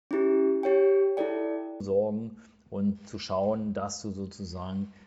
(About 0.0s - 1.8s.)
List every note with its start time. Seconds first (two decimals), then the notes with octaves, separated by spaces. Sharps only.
0.11 C#4 E4 G4
0.63 G4 C#5 G5
1.17 E4 A4 D5 G5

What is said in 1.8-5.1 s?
sorgen und zu schauen, dass du sozusagen